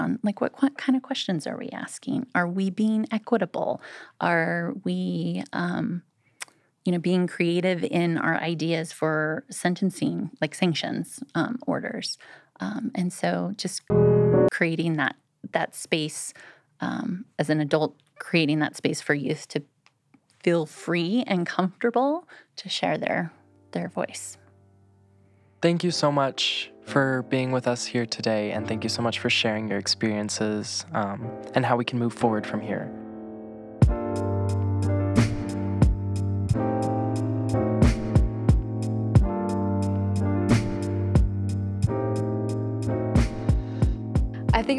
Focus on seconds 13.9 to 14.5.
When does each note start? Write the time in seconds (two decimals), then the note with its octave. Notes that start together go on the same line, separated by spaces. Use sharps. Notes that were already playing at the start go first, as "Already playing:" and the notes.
Already playing: E2 B2 G3 G#3
14.32 F#3 B3 D4 F#4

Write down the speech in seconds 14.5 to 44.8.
creating that that space um, as an adult creating that space for youth to feel free and comfortable to share their their voice Thank you so much for being with us here today, and thank you so much for sharing your experiences um, and how we can move forward from here. Think